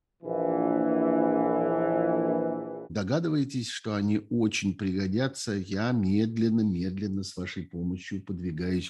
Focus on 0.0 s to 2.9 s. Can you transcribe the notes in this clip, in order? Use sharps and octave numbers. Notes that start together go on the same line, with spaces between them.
A#1 E3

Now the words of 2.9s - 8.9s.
догадываетесь, что они очень пригодятся. Я медленно-медленно с вашей помощью подвигаюсь